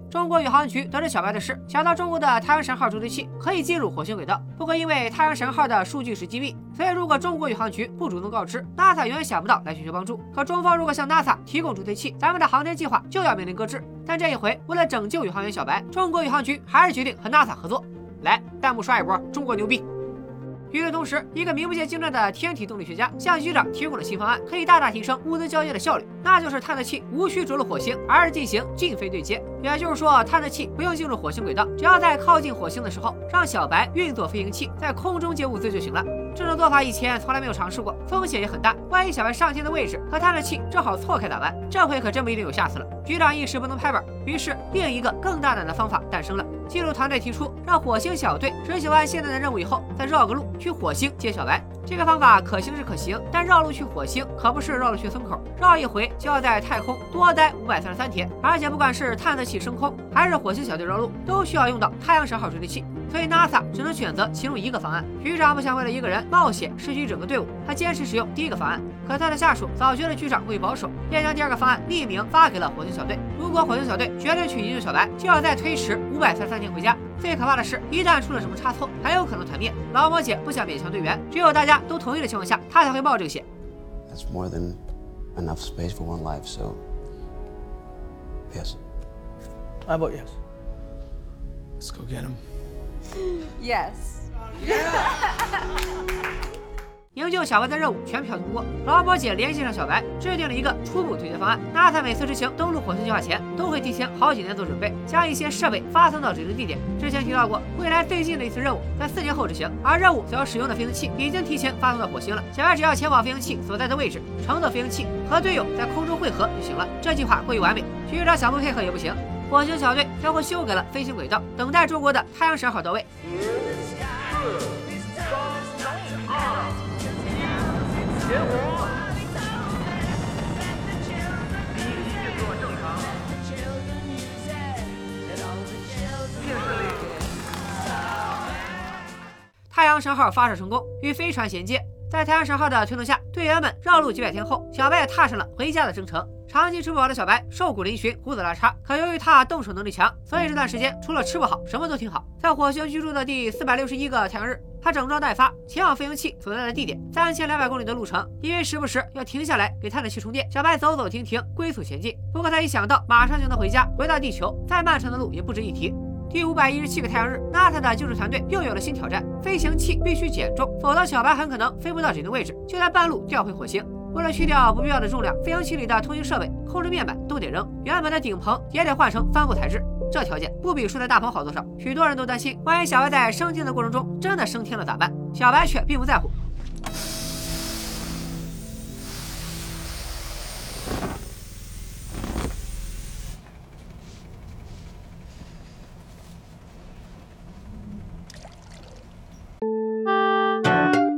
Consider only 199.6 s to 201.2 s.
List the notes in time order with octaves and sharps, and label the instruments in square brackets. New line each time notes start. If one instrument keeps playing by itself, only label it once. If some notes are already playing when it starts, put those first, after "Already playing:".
[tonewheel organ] A3 A4
[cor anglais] G4
[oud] E2 D3 F3 [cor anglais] F#4
[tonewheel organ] G4 [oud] F5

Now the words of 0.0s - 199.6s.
中国宇航局得知小白的事，想到中国的太阳神号助推器可以进入火星轨道，不过因为太阳神号的数据是机密，所以如果中国宇航局不主动告知，NASA 永远想不到来寻求帮助。可中方如果向 NASA 提供助推器，咱们的航天计划就要面临搁置。但这一回，为了拯救宇航员小白，中国宇航局还是决定和 NASA 合作。来，弹幕刷一波，中国牛逼！与此同时，一个名不见经传的天体动力学家向局长提供了新方案，可以大大提升物资交接的效率。那就是探测器无需着陆火星，而是进行近飞对接。也就是说，探测器不用进入火星轨道，只要在靠近火星的时候，让小白运作飞行器在空中接物资就行了。这种做法以前从来没有尝试过，风险也很大。万一小白上天的位置和探测器正好错开咋办？这回可真不一定有下次了。局长一时不能拍板，于是另一个更大胆的方法诞生了。记录团队提出，让火星小队执行完现在的任务以后，再绕个路去火星接小白。这个方法可行是可行，但绕路去火星可不是绕路去村口，绕一回就要在太空多待五百三十三天，而且不管是探测器升空，还是火星小队绕路，都需要用到太阳神号追踪器，所以 NASA 只能选择其中一个方案。局长不想为了一个人冒险失去整个队伍，他坚持使用第一个方案。可他的下属早觉得局长过于保守，便将第二个方案匿名发给了火星小队。如果火星小队决定去营救小白，就要再推迟五百三十三天回家。最可怕的是，一旦出了什么差错，很有可能团灭。劳模姐不想勉强队员，只有大家都同意的情况下，她才会冒这个险。That's more than enough space for one life, so. Yes. I vote yes. Let's go get him. Yes. 营救小白的任务全票通过，劳模姐联系上小白，制定了一个初步对接方案。NASA 每次执行登陆火星计划前，都会提前好几年做准备，将一些设备发送到指定地点。之前提到过，未来最近的一次任务在四年后执行，而任务所要使用的飞行器已经提前发送到火星了。小白只要前往飞行器所在的位置，乘坐飞行器和队友在空中汇合就行了。这计划过于完美，局长想不配合也不行。火星小队将会修改了飞行轨道，等待中国的太阳神号到位。太阳神号发射成功，与飞船衔接。在太阳神号的推动下，队员们绕路几百天后，小白也踏上了回家的征程。长期吃不饱的小白瘦骨嶙峋，胡子拉碴。可由于他动手能力强，所以这段时间除了吃不好，什么都挺好。在火星居住的第四百六十一个太阳日，他整装待发，前往飞行器所在的地点。三千两百公里的路程，因为时不时要停下来给探测器充电，小白走走停停，龟速前进。不过他一想到马上就能回家，回到地球，再漫长的路也不值一提。第五百一十七个太阳日，NASA 的救助团队又有了新挑战：飞行器必须减重，否则小白很可能飞不到指定位置，就在半路掉回火星。为了去掉不必要的重量，飞行器里的通讯设备、控制面板都得扔，原本的顶棚也得换成帆布材质。这条件不比睡在大棚好多少。许多人都担心，万一小白在升天的过程中真的升天了咋办？小白却并不在乎。